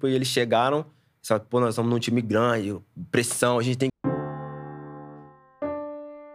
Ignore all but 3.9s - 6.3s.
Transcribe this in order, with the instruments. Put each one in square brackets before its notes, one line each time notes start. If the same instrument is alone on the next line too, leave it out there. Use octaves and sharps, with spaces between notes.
[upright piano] D2 D3 A3 C4
D4